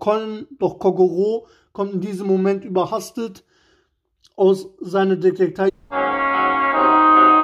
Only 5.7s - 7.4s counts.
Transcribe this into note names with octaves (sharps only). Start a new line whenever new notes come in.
G#2 D#3 F#3 A#3 C#4
G#2 D#3 F#3
C3 D#3 F#3 C4 D#4
C3 F#3